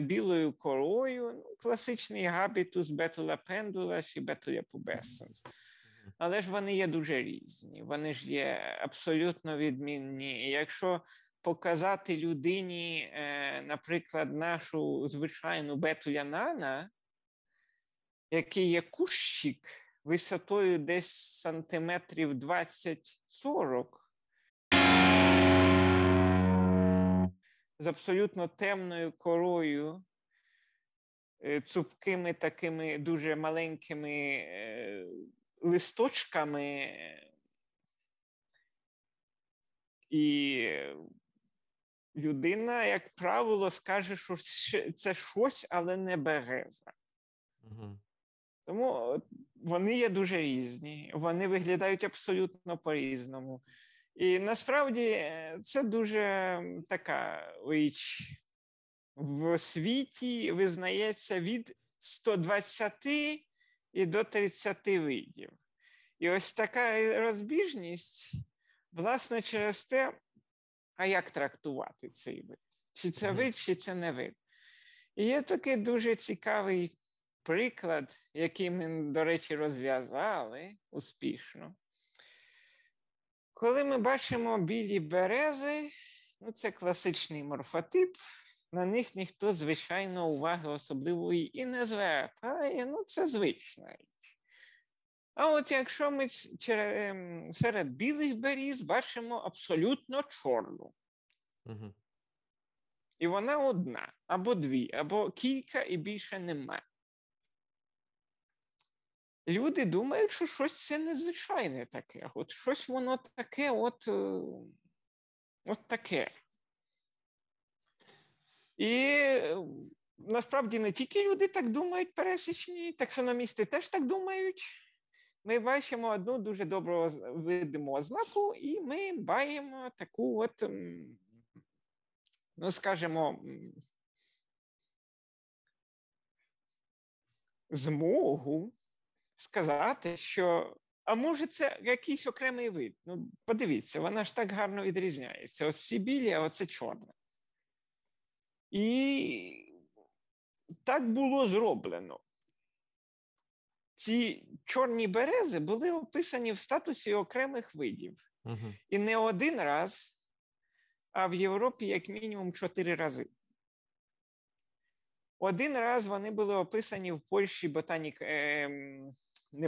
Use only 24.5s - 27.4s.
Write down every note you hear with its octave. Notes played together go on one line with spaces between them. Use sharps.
F#2 F4